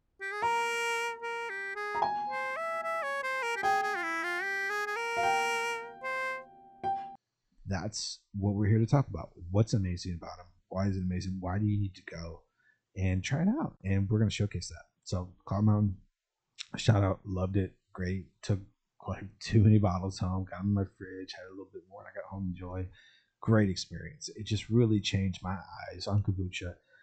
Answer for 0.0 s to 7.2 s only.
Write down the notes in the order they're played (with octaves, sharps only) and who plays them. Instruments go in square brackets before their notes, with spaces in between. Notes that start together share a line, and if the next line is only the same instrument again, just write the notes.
[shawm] G4
G#4
[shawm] A#4 [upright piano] A#5
[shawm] A#4
G4
G#4
[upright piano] A#5
G#5
[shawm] C5
E5
E5
C#5
C5
A#4
G4
[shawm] G#4 [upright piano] G5
[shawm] G#4
F4
E4
F4
G4
G#4
G#4
A#4
[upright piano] F5
G5
[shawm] C5
[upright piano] G5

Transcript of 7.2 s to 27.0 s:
That's what we're here to talk about. What's amazing about them? Why is it amazing? Why do you need to go and try it out? And we're going to showcase that. So, Cloud Mountain, shout out, loved it, great. Took quite too many bottles home, got in my fridge, had a little bit more, and I got home enjoy. Great experience. It just really changed my eyes on kombucha.